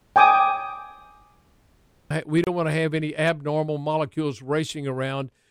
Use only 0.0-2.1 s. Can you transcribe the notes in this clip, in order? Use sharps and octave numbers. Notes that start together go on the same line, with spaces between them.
G5 G#5 D6 D#6